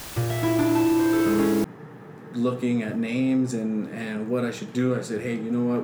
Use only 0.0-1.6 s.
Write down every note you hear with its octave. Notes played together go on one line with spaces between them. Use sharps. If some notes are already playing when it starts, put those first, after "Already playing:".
A#2
E5
E4
D4
A5
C5
A4
G#3
C#4